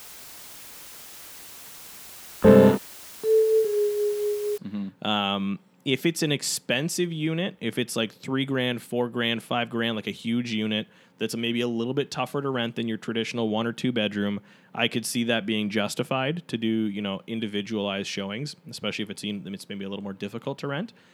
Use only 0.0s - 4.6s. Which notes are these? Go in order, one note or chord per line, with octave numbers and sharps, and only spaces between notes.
G2 C3 G3 G#3 A4 C5
A4
G#4